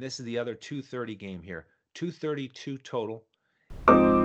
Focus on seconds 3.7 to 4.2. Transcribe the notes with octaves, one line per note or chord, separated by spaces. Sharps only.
G#2 F3 C4 D#4 D6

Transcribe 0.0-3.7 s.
this is the other 230 game here. 232 total.